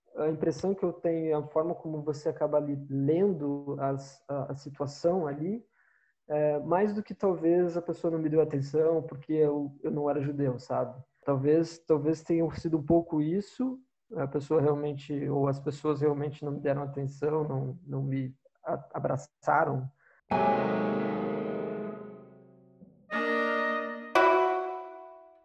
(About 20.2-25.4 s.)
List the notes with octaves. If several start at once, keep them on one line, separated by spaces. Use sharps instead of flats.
D#2 C3 F#3 G#3 A3 G4 G#5
A#3 D4 D#5
E4 F#4